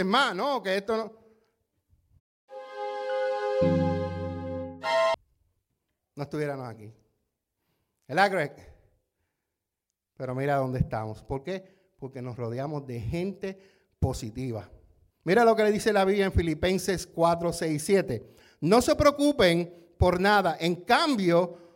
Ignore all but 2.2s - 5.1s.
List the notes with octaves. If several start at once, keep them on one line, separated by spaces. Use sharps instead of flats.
G#4 C5
F#6
F#2 E3 C4
E5 G#5 A#5 C6 F6